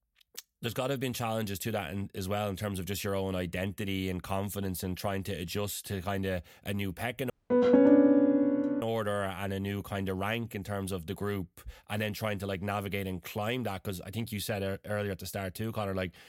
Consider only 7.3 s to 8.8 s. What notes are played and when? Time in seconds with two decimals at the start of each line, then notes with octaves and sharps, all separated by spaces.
7.50 B3
7.62 B3
7.73 C#4
7.85 D4